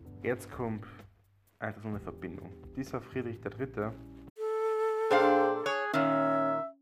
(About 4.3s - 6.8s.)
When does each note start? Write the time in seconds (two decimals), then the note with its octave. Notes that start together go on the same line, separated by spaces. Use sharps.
4.38 A4
5.11 A#2 D4 G#4 C5 F5 G5 C6
5.66 G#4 C#5 F#6
5.94 A#2 D#3 C#4 C#5 E5